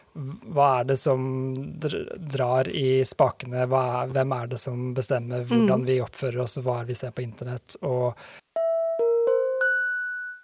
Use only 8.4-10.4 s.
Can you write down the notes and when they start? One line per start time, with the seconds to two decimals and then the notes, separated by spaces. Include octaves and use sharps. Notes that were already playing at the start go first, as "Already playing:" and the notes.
8.56 E5
8.99 A#4
9.27 C5
9.61 F#6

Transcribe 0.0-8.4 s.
hva er det som drar i spakene, er, hvem er det som bestemmer hvordan Mm. vi oppfører oss, og hva er det vi ser på internett. Og,